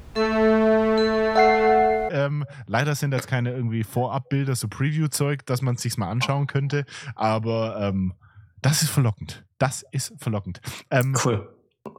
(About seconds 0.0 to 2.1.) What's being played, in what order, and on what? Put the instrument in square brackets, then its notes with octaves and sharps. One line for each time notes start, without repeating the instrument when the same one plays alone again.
[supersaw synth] A3 [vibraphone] A4 E5
[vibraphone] A4
[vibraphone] A4 [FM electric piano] E5 F#5 C7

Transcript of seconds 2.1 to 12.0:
Ähm, leider sind das keine irgendwie Vorabbilder, so Preview-Zeug, dass man es sich mal anschauen könnte. Aber ähm, das ist verlockend. Das ist verlockend. Ähm, Cool.